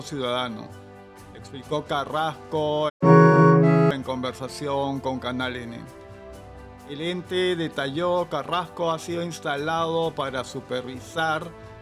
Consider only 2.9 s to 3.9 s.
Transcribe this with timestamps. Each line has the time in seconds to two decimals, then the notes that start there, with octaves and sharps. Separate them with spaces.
3.02 C#3 E3 F#4 A#4 C#5
3.32 C#3 E3
3.62 C#4 G#4 C#5 E5